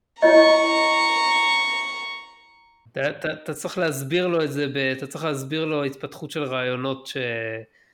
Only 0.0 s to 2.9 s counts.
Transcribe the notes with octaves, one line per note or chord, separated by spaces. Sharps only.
E4 C#5 D#5 A#5 C#6